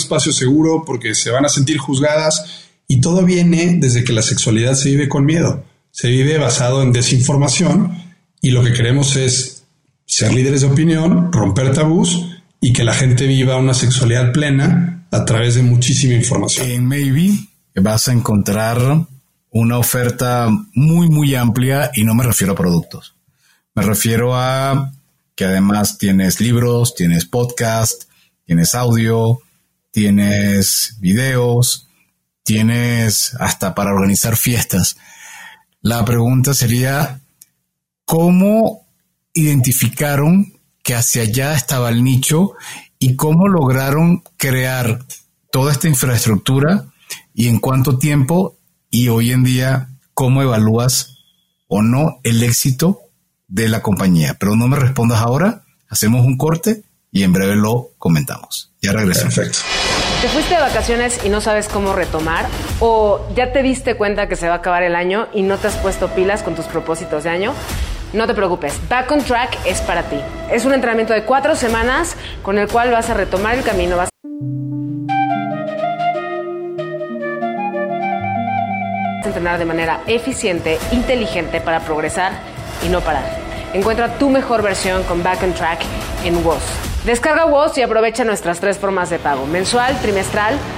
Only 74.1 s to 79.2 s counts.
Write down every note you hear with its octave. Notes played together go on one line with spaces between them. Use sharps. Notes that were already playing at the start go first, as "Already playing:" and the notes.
D4
C3
C3
D4
D#3
D#3 G5
D4
F5
G#3
D#3 D#5
D#3 D#5
D#5
D#3 F5
D#3 F5
F4 D#5
F4
F4
F4
D#3 D#5
D#3
D#5
A#3
D5
F4
A#3 F5
G3 G#5
F4 D5
D#3 F5
G3 G5
F5
G#2 G5
A#3 F5
G#2 G5
F5
G3 G5
G#2 F5
G5
G3
F5